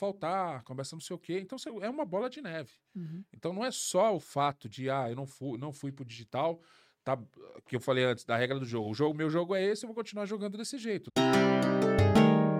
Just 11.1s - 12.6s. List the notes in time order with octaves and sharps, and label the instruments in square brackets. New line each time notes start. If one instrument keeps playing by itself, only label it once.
[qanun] C3 E4 A#5
[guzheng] G3 D5
[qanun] D#4
A4
[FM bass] G2 [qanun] G#4
[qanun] D#3 A#4 C#5 [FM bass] A3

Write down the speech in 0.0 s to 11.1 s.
a faltar, começa não sei o quê. Então é uma bola de neve. Uhum. Então não é só o fato de, ah, eu não fui, não fui pro digital, tá, que eu falei antes da regra do jogo. O jogo, meu jogo é esse, eu vou continuar jogando desse jeito.